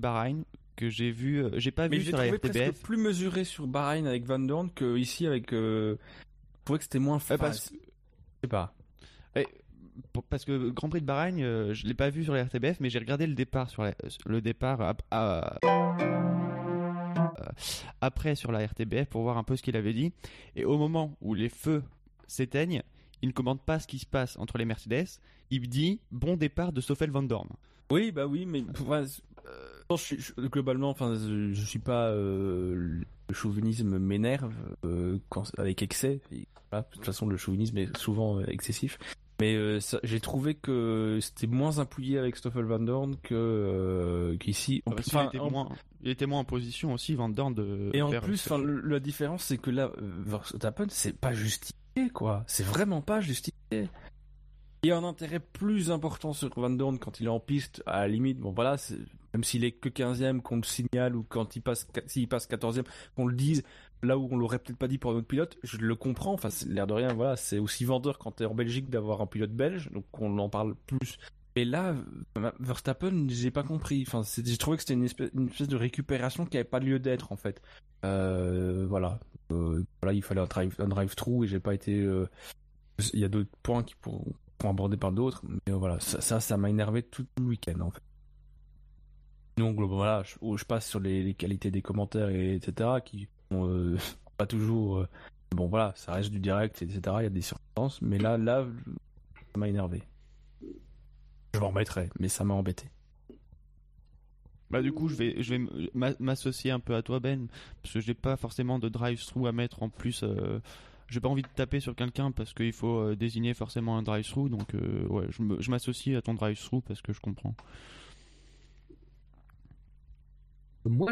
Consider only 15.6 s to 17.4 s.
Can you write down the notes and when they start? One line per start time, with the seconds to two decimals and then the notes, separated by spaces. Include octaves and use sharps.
15.63 F3 B4 D5 G5
15.99 C2 D#4 D5
17.16 E3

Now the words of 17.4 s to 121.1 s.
après sur la RTBF pour voir un peu ce qu'il avait dit. Et au moment où les feux s'éteignent, il ne commande pas ce qui se passe entre les Mercedes. Il dit bon départ de Stoffel Van Dorn. Oui, bah oui, mais euh, je, globalement, enfin, je, je, suis pas euh, le chauvinisme m'énerve euh, avec excès. de toute façon, le chauvinisme est souvent excessif. Mais euh, j'ai trouvé que c'était moins appuyé avec Stoffel Van Dorn que euh, qu'ici. Ah, enfin, il, était moins, il était moins en position aussi Van Dorn de. Et en plus, enfin, la différence c'est que là, Verstappen, c'est pas justifié quoi. C'est vraiment pas justifié. Il y a un intérêt plus important sur Van Dorn quand il est en piste, à la limite, bon voilà, même s'il est que 15e, qu'on le signale, ou quand il passe, s'il passe 14e, qu'on le dise, là où on l'aurait peut-être pas dit pour un autre pilote, je le comprends, enfin, l'air de rien, voilà, c'est aussi vendeur quand t'es en Belgique d'avoir un pilote belge, donc on en parle plus. Et là, Verstappen, j'ai pas compris, enfin, j'ai trouvé que c'était une espèce, de récupération qui avait pas lieu d'être, en fait. Euh, voilà. Euh, voilà, il fallait un drive, un drive through et j'ai pas été, euh, il y a d'autres points qui pourront pour aborder par d'autres. Mais voilà, ça, ça, m'a énervé tout le week-end en fait. Donc voilà, je, passe sur les, qualités des commentaires et etc. qui euh, pas toujours. Euh, bon voilà, ça reste du direct etc. Il y a des circonstances, mais là, là, ça m'a énervé. Je m'en remettrai, mais ça m'a embêté. Bah du coup, je vais je vais m'associer un peu à toi Ben parce que j'ai pas forcément de drive-through à mettre en plus euh, j'ai pas envie de taper sur quelqu'un parce qu'il faut désigner forcément un drive-through donc ouais, je m'associe à ton drive-through parce que je comprends. Moi,